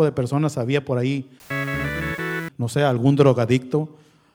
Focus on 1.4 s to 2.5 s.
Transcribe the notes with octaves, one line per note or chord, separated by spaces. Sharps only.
C#3 C#5 E5
C#5 E5
D2
E5
B4 D5
E3
A4 C#5
E3 F#4 A4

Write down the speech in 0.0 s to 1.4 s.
de personas había por ahí,